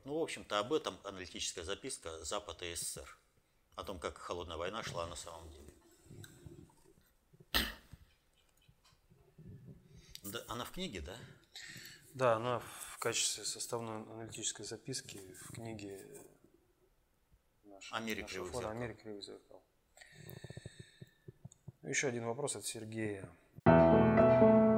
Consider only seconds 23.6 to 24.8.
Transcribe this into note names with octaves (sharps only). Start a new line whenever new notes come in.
E2 E5
B2 A3
B2 E5
A3